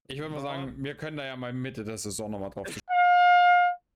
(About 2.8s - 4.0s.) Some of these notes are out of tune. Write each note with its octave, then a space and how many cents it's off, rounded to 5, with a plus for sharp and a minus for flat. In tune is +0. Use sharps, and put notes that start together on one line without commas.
F5 +30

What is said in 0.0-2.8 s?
Ich würde mal sagen, wir können da ja mal Mitte der Saison nochmal drauf zu